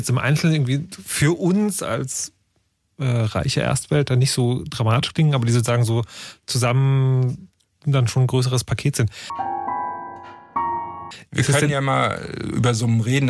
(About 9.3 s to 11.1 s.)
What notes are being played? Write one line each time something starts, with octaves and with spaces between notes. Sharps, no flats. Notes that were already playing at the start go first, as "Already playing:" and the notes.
Already playing: A#5 C#6
G5
G#5
G#5 B5
A#5 C#6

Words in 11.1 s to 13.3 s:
Wir Ist können ja mal über Summen reden.